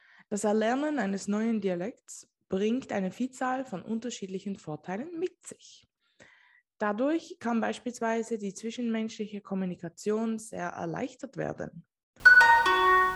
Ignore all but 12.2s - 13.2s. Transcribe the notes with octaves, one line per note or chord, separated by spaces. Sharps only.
F#6
A#5
F#4